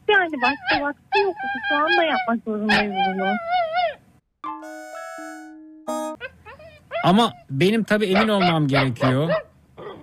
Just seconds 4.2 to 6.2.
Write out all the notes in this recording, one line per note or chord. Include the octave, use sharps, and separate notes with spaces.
D#4 A5 C6 D6
D#5 F#5
E5 E6 G#6
D#4
B3 D#4 G#5 D#6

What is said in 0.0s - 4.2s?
yani başka vakti yok. Şu anda yapmak zorundayız bunu.